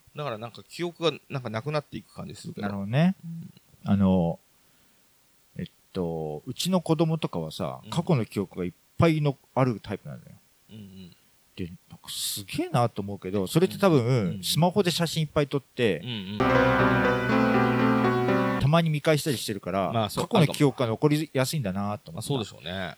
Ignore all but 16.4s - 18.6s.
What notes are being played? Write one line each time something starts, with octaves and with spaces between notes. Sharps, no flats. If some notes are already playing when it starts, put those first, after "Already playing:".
Already playing: C2 B2 G3 C4 G4
C5
C2 B4
B2 G3 C4
B2 B4
A3 C4
B2 G4
A3 C4
B2 F#4
G3 C4